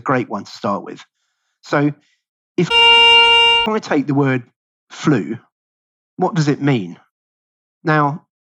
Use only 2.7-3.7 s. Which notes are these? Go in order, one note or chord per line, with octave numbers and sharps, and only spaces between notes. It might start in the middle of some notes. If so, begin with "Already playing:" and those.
Already playing: A#4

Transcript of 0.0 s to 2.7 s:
great one to start with. So, if